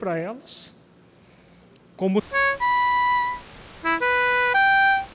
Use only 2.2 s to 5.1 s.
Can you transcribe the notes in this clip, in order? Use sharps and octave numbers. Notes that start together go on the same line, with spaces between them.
C#5
B5
E4
B4
G5